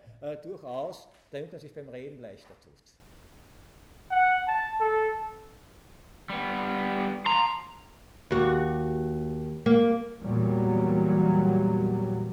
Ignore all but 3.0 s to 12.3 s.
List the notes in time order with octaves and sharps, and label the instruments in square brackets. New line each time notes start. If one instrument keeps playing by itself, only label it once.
[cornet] F#5
A5
A4
[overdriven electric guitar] G3 B3
[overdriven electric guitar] A5 C6 [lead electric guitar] A#5
[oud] D#2 F#4
A#3
[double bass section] E2 A#2 F#3 G3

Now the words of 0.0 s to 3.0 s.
äh, durchaus, damit man sich beim Reden leichter tut.